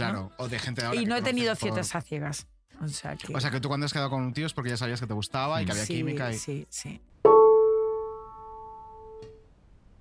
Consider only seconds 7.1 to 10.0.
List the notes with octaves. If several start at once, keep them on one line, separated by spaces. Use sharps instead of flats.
A4 C#6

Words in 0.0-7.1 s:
Claro, o de gente de ahora Y no he tenido por- citas a ciegas. O sea, que, O sea, que tú cuando has quedado con un tío es porque ya sabías que te gustaba y que había sí, química. Y Sí, sí.